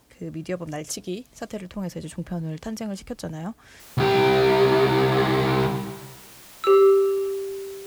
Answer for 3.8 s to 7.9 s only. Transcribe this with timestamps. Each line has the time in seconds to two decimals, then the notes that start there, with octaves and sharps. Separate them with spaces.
3.98 C2 G4
6.64 G4 E6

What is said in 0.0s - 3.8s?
그 미디어법 날치기 사태를 통해서 이제 종편을 탄생을 시켰잖아요.